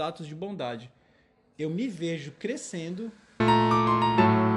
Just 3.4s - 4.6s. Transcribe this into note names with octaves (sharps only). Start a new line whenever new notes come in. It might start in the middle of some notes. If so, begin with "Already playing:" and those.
Already playing: A#2 A3
A#5
D6
C6
A#5
A2 F#3 A3 A5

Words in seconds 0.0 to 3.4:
atos de bondade. Eu me vejo crescendo